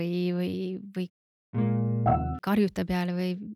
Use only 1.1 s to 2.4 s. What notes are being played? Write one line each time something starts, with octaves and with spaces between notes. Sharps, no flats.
A#2 G#3 A#3
D#2 C3 F3 F#5 E6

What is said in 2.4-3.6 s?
karjud ta peale või